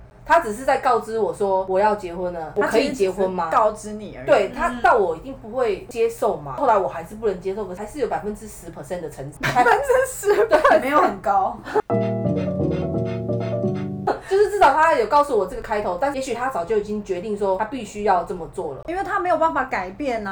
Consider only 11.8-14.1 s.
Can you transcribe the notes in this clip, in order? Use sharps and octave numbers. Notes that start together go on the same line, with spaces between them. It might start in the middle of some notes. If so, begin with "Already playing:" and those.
A#2 G3 E5
F#2 D3 F#3 D5
C#5
D5
E2 D3 F#3 C#5
C#5
E5
A#2 F#3 E5
A#2 F#3 D5
E5
D5
G2 D3 F#3 F#4